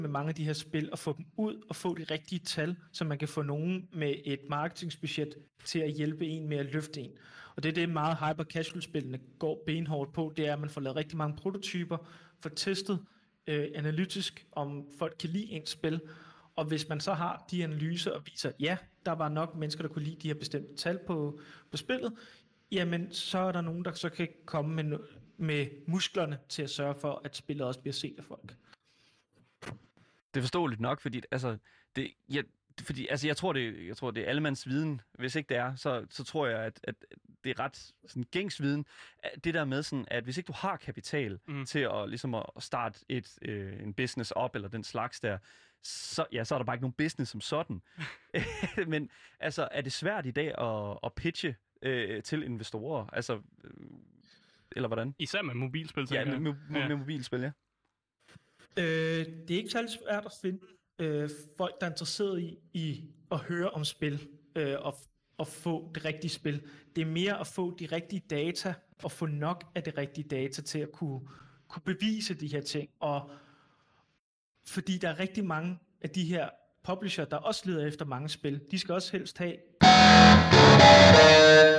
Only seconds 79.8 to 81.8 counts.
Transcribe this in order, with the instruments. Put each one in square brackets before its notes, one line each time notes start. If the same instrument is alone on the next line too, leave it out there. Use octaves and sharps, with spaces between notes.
[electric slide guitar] E2 G#3 F#5
G#2 C#3 G#3 F#4 A4
F#2 D5 E5 G#5
A#4 D#5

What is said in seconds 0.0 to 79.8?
med mange af de her spil og få dem ud og få de rigtige tal, så man kan få nogen med et marketingbudget til at hjælpe en med at løfte en. Og det er det meget hyper casual spillene går benhårdt på, det er, at man får lavet rigtig mange prototyper, får testet øh, analytisk, om folk kan lide ens spil, og hvis man så har de analyser og viser, ja, der var nok mennesker, der kunne lide de her bestemte tal på, på spillet, jamen så er der nogen, der så kan komme med, med musklerne til at sørge for, at spillet også bliver set af folk. Det er forståeligt nok, fordi altså, det, jeg, fordi, altså, jeg tror, det, jeg tror, det er allemands viden. Hvis ikke det er, så, så tror jeg, at, at det er ret sådan, gængs viden. Det der med, sådan, at hvis ikke du har kapital mm. til at, ligesom at starte et, øh, en business op, eller den slags der, så, ja, så er der bare ikke nogen business som sådan. Men altså, er det svært i dag at, at pitche øh, til investorer? Altså, øh, eller hvordan? Især med mobilspil, Ja, med, med, med, med mobilspil, ja. Øh, det er ikke særlig svært at finde øh, folk, der er interesseret i, i at høre om spil øh, og, og få det rigtige spil. Det er mere at få de rigtige data og få nok af det rigtige data til at kunne, kunne bevise de her ting. Og fordi der er rigtig mange af de her publisher, der også leder efter mange spil, de skal også helst have,